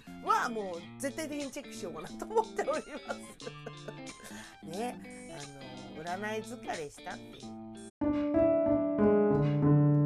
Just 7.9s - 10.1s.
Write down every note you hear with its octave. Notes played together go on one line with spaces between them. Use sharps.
D4
E4
D4
G#3
D3
D3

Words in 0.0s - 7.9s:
はもう絶対的にチェックしようかなと思っております。ねあの占い疲れしたって